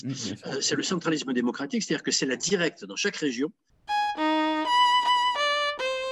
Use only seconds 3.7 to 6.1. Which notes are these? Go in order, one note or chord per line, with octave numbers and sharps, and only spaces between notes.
G#5
D#4
B5
B5
D5
C5